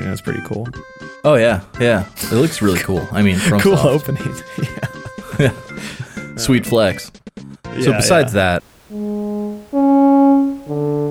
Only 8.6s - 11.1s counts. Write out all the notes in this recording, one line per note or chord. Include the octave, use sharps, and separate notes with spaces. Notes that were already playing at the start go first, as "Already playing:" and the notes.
G#3
C#4
D3